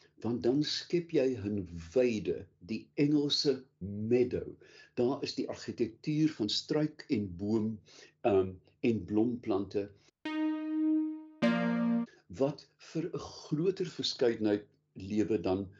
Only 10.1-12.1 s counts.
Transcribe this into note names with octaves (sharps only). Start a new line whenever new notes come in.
D#4
F3 A#3 D5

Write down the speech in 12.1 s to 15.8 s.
wat vir 'n groter verskeidenheid lewe dan